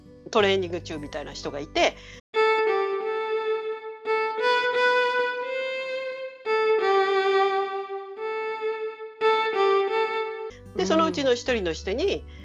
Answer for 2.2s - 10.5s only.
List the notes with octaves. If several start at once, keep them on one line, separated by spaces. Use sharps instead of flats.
A4
G4
A4
A4
B4
B4
C5
A4
G4
A4
A4
G4
A4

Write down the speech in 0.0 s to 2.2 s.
うトレーニング中みたいな人がいて